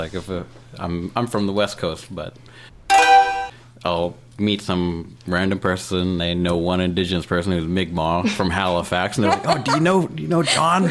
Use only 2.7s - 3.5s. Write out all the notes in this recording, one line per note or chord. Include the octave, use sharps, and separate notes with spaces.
G4 B4 E5 G5